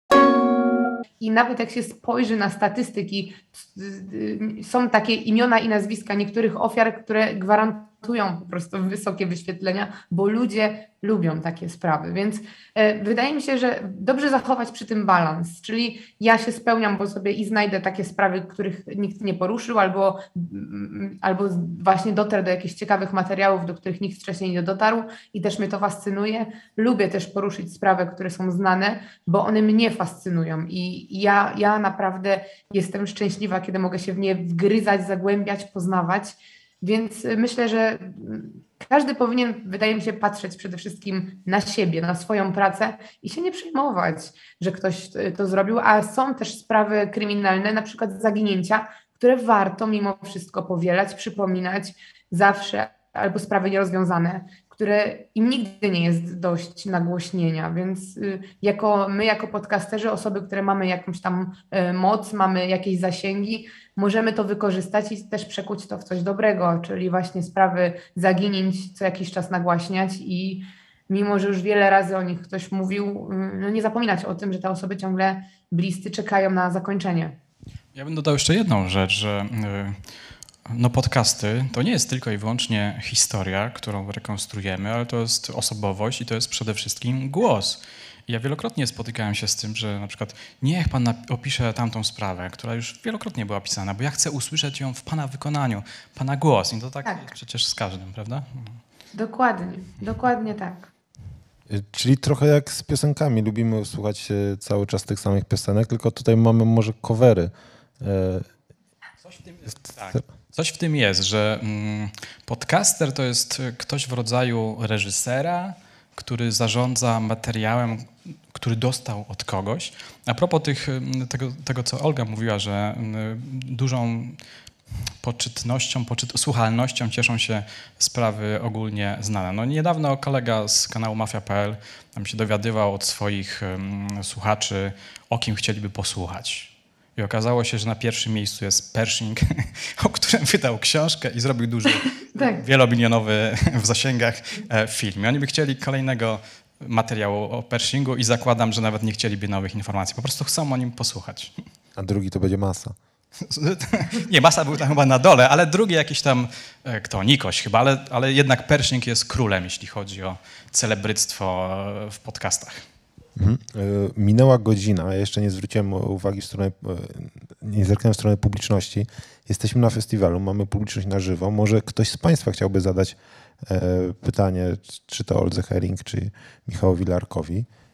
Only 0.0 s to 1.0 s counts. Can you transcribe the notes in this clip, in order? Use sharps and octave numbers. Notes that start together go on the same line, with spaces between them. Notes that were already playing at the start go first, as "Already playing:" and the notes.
A#3 B3 C#4 F#4 A#4 C#5